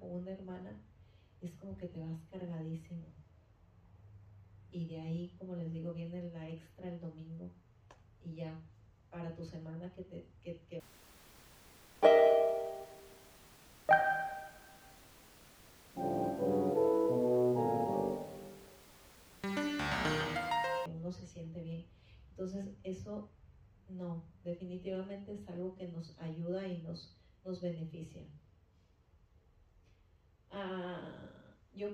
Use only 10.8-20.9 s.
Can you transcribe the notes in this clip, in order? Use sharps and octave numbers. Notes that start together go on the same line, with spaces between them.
G4 A#4 D#5 E5
D#5 G5 G6
D2 A2 F3 G3 C#4 G5
G2 C#3 F#3 B4
E4 A4 B4
B2
G#1 A#2 A#3 A4 G#5 A#5
G1 D#3 G3 G4 C#5
G3
D4
D2
B1
D#3
E2
F5
A#5
C5